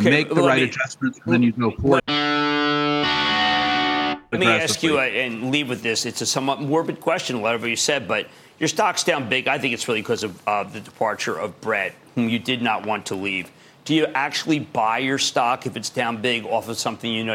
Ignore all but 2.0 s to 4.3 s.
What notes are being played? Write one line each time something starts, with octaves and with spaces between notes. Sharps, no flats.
D3
D4 F#4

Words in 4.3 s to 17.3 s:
Let me ask you, uh, and leave with this. It's a somewhat morbid question, whatever you said, but your stock's down big. I think it's really because of uh, the departure of Bret, whom you did not want to leave. Do you actually buy your stock if it's down big off of something you know